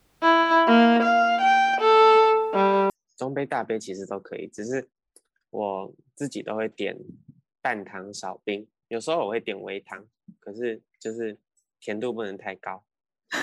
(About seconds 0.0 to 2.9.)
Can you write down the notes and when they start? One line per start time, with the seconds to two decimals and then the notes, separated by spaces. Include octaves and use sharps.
0.22 E4
0.67 A#3
1.03 F5
1.41 G5
1.81 A4
2.54 G3